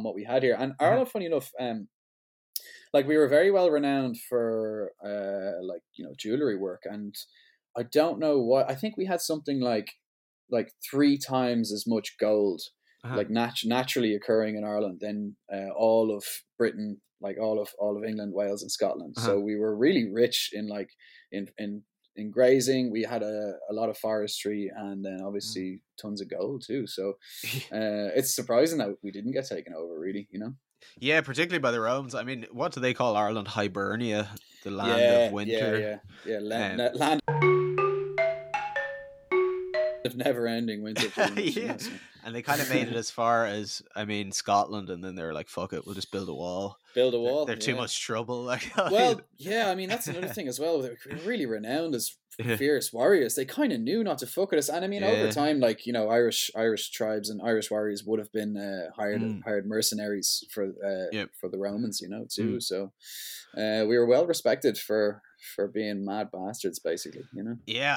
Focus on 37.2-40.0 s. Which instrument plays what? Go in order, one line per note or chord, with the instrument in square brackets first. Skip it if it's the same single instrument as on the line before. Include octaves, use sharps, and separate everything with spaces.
[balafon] D3
F#4
G4
E5
G#5
C#5
F#4
D#5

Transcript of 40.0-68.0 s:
of never-ending winter. yeah. and they kind of made it as far as I mean Scotland, and then they were like, "Fuck it, we'll just build a wall." Build a wall. They're, they're yeah. too much trouble. Like, well, yeah. I mean, that's another thing as well. They're really renowned as fierce warriors. They kind of knew not to fuck with us, and I mean, yeah. over time, like you know, Irish Irish tribes and Irish warriors would have been uh, hired mm. hired mercenaries for uh, yep. for the Romans, you know, too. Mm. So uh, we were well respected for for being mad bastards, basically. You know. Yeah,